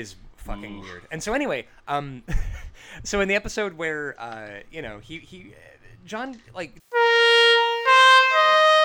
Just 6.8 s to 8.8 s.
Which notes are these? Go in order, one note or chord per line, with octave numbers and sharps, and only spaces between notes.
A#4
C5
D#5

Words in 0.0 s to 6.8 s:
is fucking Oof. weird and so anyway um so in the episode where uh you know he he john like